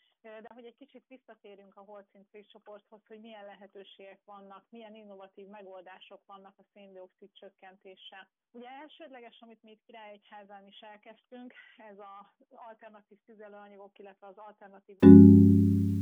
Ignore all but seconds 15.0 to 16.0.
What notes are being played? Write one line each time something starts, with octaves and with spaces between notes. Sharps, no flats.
G2 F3 G#3 C#4 F#4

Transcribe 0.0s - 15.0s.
de hogy egy kicsit visszatérünk a Holcint csoporthoz, hogy milyen lehetőségek vannak, milyen innovatív megoldások vannak a széndiokszid csökkentése. Ugye elsődleges, amit mi itt Királyegyházán is elkezdtünk, ez az alternatív tüzelőanyagok, illetve az alternatív